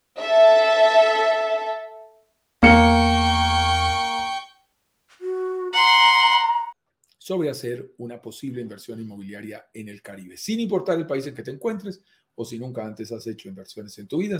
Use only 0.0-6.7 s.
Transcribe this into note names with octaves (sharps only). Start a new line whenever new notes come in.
A4 E5
E2 A#3 G5 C#6 C#7
F#4
F#5 A#5 C6